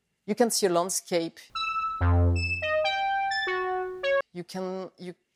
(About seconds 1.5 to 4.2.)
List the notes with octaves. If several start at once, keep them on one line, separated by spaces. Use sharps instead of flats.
E6
F2
E7
D#5
G5
A6
F#4
C#5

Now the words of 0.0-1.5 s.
you can see a landscape.